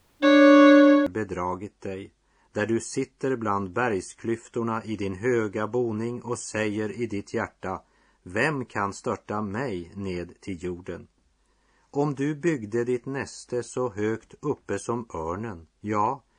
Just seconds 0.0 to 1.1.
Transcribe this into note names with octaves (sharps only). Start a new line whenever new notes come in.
D4 C#5